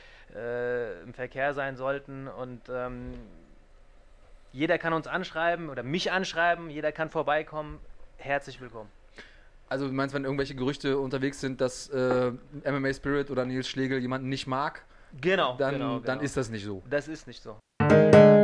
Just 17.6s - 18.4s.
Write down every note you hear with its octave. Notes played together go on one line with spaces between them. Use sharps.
D3
D#3 G#3
D3 G#3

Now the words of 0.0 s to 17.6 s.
äh, im Verkehr sein sollten und ähm, jeder kann uns anschreiben oder mich anschreiben, jeder kann vorbeikommen, herzlich willkommen. Also du meinst, wenn irgendwelche Gerüchte unterwegs sind, dass äh, MMA Spirit oder Nils Schlegel jemanden nicht mag, Genau, dann, genau, dann genau. ist das nicht so. Das ist nicht so.